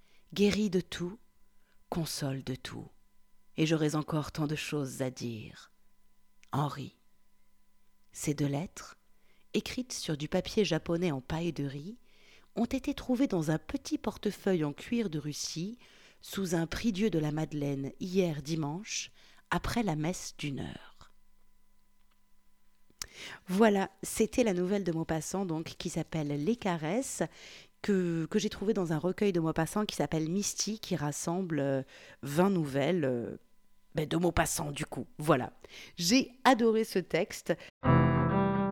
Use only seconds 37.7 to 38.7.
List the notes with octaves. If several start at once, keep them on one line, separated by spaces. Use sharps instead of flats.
F1 E3
G3